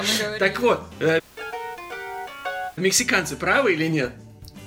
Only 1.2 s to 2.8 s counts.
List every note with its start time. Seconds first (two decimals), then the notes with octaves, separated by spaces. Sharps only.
1.37 A4 F5 G#5
1.52 A4 A#4 F#5
1.78 F4
1.90 G4 A#4 F#5
2.27 C#4 D5
2.45 G#4 C#5 F#5